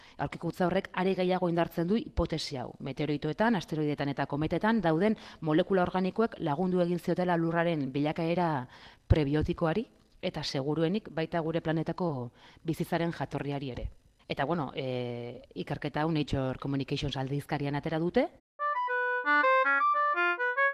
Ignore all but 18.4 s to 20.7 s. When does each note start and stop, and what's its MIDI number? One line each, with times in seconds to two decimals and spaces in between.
18.60 18.73 74
18.75 18.85 83
18.89 19.19 71
19.25 19.39 62
19.43 19.63 72
19.65 19.80 61
19.80 19.95 86
19.95 20.13 74
20.15 20.32 65
20.39 20.51 71
20.57 20.67 73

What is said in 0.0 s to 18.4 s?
aurkikutza horrek are gehiago indartzen du hipotesi hau. Meteoritoetan, asteroidetan eta kometetan dauden molekula organikoek lagundu egin ziotela lurraren bilakaera prebiotikoari eta seguruenik baita gure planetako bizizaren jatorriari ere. Eta bueno, e, ikerketa hau Nature Communications aldizkarian atera dute,